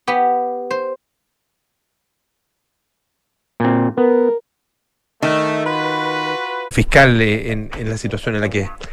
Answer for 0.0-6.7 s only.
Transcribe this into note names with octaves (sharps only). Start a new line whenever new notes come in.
B3 G4
C5
A#2 C4
B3 A#4
D#3 A3
F4 F#4 B4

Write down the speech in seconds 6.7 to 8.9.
fiscal eh, en, en la situación en la que,